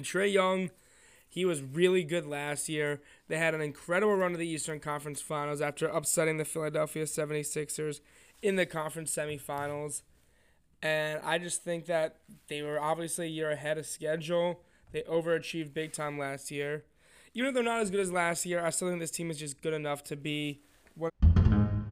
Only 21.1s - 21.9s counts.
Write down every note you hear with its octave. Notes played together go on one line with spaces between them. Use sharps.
E2
F#2
A2
G#2